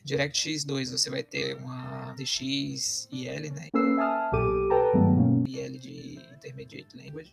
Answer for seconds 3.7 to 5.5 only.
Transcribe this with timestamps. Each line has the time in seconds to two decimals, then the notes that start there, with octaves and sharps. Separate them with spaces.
3.74 A#3 C#4 A4 B4 E6 C7
3.97 E5 G#5 A5 D#6 F6
4.32 B1 A#2 G4 A4 D6 D#7
4.70 A4 B4 G5 A5 A#5
4.93 G2 D#3 F#3 G#3 A3 B3
5.16 B2 A#3 C#4